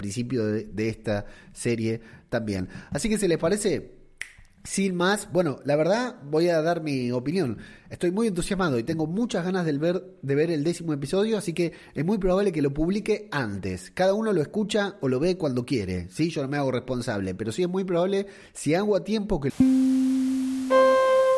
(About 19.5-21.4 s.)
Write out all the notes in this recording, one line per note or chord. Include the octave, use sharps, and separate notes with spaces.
C4
C5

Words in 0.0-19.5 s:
principio de, esta serie también. Así que se les parece sin más, bueno, la verdad voy a dar mi opinión. Estoy muy entusiasmado y tengo muchas ganas de ver, de ver el décimo episodio, así que es muy probable que lo publique antes. Cada uno lo escucha o lo ve cuando quiere, ¿sí? Yo no me hago responsable, pero sí es muy probable, si hago a tiempo, que